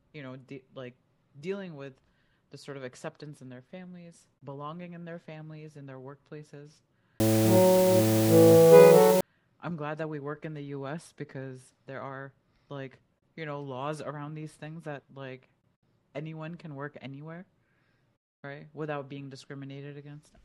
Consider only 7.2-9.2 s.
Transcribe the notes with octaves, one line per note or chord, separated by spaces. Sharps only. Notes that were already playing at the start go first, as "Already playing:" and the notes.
Already playing: A2
F#3
A2
E3
F#3 G#4 B4
F#4 A4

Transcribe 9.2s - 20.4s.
I'm glad that we work in the US because there are like, you know, laws around these things that like anyone can work anywhere, right? Without being discriminated against.